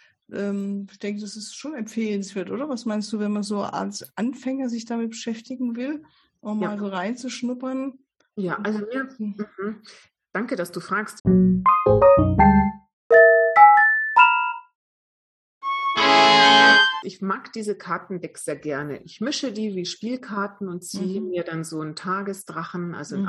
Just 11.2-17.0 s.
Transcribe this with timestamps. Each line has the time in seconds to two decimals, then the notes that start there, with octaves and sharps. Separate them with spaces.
11.25 B1 A#2 F#3
11.66 C6 D#6
11.86 G#1 F2 A2 G4 G#4 C5
12.02 C#5 A#5 D#6
12.17 B1 F#2 D#4
12.38 D2 G3 G#3 G5 A5 C7
13.11 A#4 E5 A6
13.56 G#5 E6 B6
13.77 A6
14.16 A#5 B5 F6 E7 F7
15.64 C#6
15.97 A3 C#4 E4 G#4 A5 C6
16.39 G6